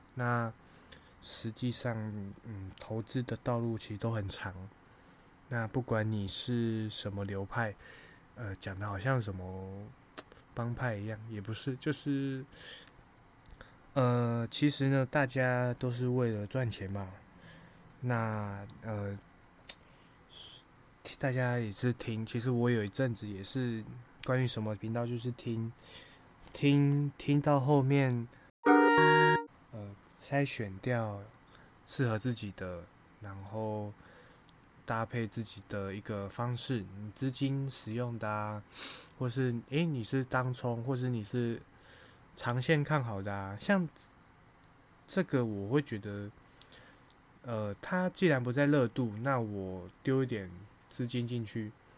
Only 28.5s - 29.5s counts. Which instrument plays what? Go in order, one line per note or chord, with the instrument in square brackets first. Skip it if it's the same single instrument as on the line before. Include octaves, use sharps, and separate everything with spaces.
[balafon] D4 F#5 [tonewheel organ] G4 G#4 B4 [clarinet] A#4 [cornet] A#5
[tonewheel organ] D#3 F#4 G#6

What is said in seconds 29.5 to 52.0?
呃，筛选掉适合自己的，然后搭配自己的一个方式，你资金使用的啊，或是诶，你是当冲，或是你是长线看好的啊，像这个我会觉得，呃，它既然不在热度，那我丢一点资金进去，